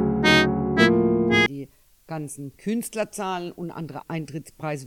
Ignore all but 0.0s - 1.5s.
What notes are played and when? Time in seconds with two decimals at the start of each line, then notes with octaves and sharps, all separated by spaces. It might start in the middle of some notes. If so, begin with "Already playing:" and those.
Already playing: D2 C#3 F#3
0.24 D2 C#3 F#3 D#4
0.77 A2 F3 A#3 E4
1.31 A2 G#4